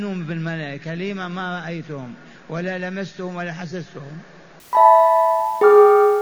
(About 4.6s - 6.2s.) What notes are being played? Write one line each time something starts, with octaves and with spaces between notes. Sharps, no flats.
E5 A5 B5
G#4 G5 D6 F6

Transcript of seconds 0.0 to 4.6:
نؤمن بالملائكة لما ما رأيتهم؟ ولا لمستهم ولا حسستهم؟